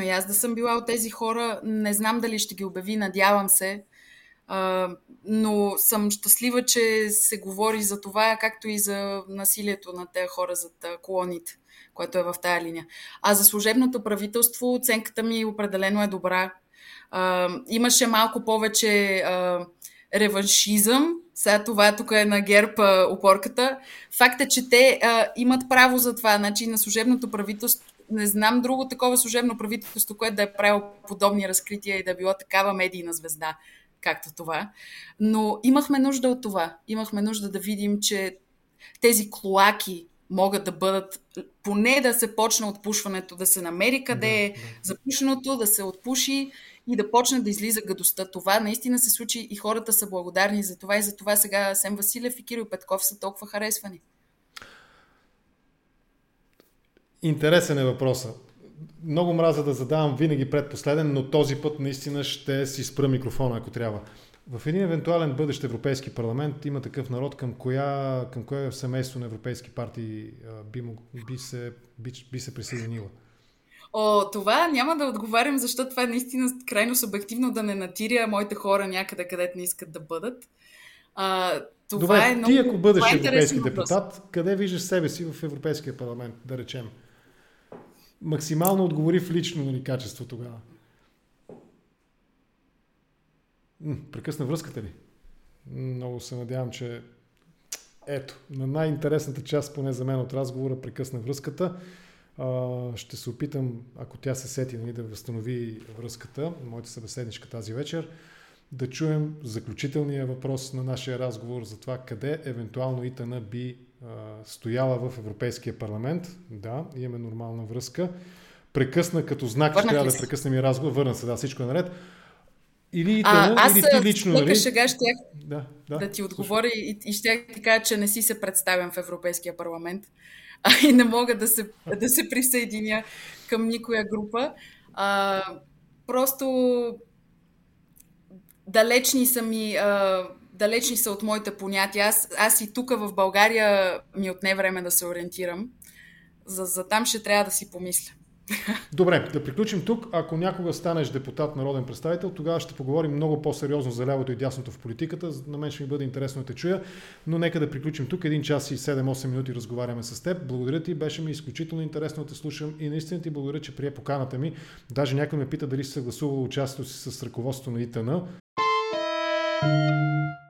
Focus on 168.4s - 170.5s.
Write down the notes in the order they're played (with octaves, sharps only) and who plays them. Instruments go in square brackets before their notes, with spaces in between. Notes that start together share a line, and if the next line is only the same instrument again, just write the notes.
[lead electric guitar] A4 [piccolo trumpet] C6
[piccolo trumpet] E4 [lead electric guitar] D#5
[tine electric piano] D3 D#4 [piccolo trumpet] F5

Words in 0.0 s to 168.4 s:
и аз да съм била от тези хора. Не знам дали ще ги обяви, надявам се. Но съм щастлива, че се говори за това, както и за насилието на тези хора зад колоните, което е в тая линия. А за служебното правителство оценката ми определено е добра. Имаше малко повече реваншизъм. Сега това тук е на ГЕРБ а, опорката. Факт е, че те имат право за това. Значи на служебното правителство не знам друго такова служебно правителство, което да е правило подобни разкрития и да е било такава медийна звезда, както това. Но имахме нужда от това. Имахме нужда да видим, че тези клоаки могат да бъдат, поне да се почне отпушването, да се намери къде е да, запушеното, да се отпуши и да почне да излиза гадостта. Това наистина се случи и хората са благодарни за това и за това сега Сем Василев и Кирил Петков са толкова харесвани. Интересен е въпроса. Много мраза да задавам винаги предпоследен, но този път наистина ще си спра микрофона, ако трябва. В един евентуален бъдещ Европейски парламент има такъв народ, към коя, към кое семейство на европейски партии би, би, се, би, би се присъединила? О, това няма да отговарям, защото това е наистина крайно субективно да не натиря моите хора някъде, където не искат да бъдат. А, това Добре, е много, ти ако бъдеш е европейски депутат, къде виждаш себе си в Европейския парламент, да речем? Максимално отговори в лично нали, качество тогава. Прекъсна връзката ли? Много се надявам, че ето, на най-интересната част, поне за мен от разговора, прекъсна връзката. Ще се опитам, ако тя се сети, нали, да възстанови връзката, моята събеседничка тази вечер, да чуем заключителния въпрос на нашия разговор за това къде евентуално ИТАНА би стояла в Европейския парламент. Да, имаме нормална връзка. Прекъсна като знак, че трябва да прекъснем и разговор. Върна се, да, всичко е наред. Или ИТАНА, а, аз или ти лично, нали? шега щях да, да, да ти отговоря и, и ще ти кажа, че не си се представям в Европейския парламент а и не мога да се, да се присъединя към никоя група. А, просто далечни са ми, а, далечни са от моите понятия. Аз, аз и тук в България ми отне време да се ориентирам. За, за там ще трябва да си помисля. Добре, да приключим тук. Ако някога станеш депутат, народен представител, тогава ще поговорим много по-сериозно за лявото и дясното в политиката. На мен ще ми бъде интересно да те чуя, но нека да приключим тук. Един час и 7-8 минути разговаряме с теб. Благодаря ти, беше ми изключително интересно да те слушам и наистина ти благодаря, че прие поканата ми. Даже някой ме пита дали си съгласувал участието си с ръководството на ИТН.